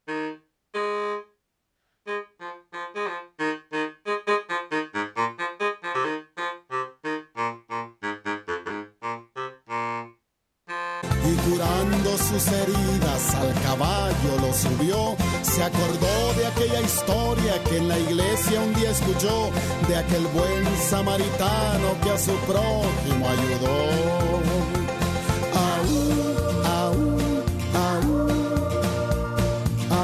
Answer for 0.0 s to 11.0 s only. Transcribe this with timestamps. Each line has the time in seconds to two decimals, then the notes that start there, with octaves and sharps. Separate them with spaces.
0.08 D#3
0.74 G#3
2.07 G#3
2.40 F3
2.73 F3
2.95 G#3
3.06 F3
3.39 D#3
3.73 D#3
4.06 G#3
4.27 G#3
4.49 F3
4.72 D#3
4.94 G#2
5.17 A#2
5.39 F3
5.60 G#3
5.83 F3
5.94 C3
6.04 D#3
6.37 F3
6.71 C3
7.04 D#3
7.37 A#2
7.70 A#2
8.03 G#2
8.26 G#2
8.47 F2
8.66 F2
8.69 G#2
9.02 A#2
9.36 C3
9.69 A#2
10.69 F3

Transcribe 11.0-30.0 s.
y curando sus heridas al caballo lo subió. Se acordó de aquella historia que en la iglesia un día escuchó, de aquel buen samaritano que a su prójimo ayudó.